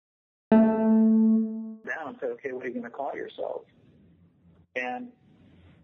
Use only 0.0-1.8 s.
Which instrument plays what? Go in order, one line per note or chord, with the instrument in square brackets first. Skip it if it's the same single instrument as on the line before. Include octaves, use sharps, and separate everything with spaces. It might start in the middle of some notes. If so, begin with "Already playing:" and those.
[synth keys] A3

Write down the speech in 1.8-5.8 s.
down and said, okay, what are you going to call yourselves? And